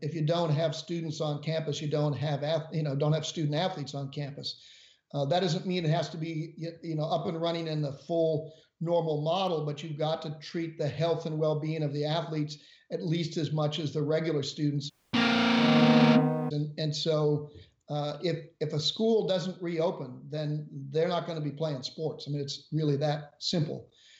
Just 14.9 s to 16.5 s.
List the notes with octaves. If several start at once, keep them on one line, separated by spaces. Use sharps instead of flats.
A#3 C4
D#3 B3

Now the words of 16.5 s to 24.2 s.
And and so uh, if if a school doesn't reopen, then they're not going to be playing sports. I mean, it's really that simple.